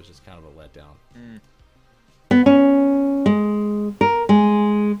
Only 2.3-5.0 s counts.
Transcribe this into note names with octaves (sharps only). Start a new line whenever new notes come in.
B3
C#4
G#3
A#4
G#3